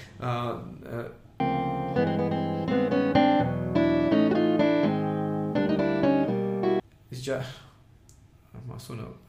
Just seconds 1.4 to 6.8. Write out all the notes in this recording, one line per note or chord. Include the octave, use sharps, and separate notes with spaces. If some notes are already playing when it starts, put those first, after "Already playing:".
Already playing: D2 C#3 F3 A#3 C4
G2 E3 G#3 B3
C4
B3
C4
G2 D#3 G#3 B3 C4
B3 C#4
C4 D4
E2 B2 F#3
D4 E4
A2 E3 A3 C#4 D#4
F#4
D#4 F4
D4 E4
G#2 D#3 G#3 C4
D2 D3 G3 A#3 C4 D4
D#4
D4 E4
C#4 D#4
B2 G3 A#3
E4 F#4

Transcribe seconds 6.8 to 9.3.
zicea, mă sună,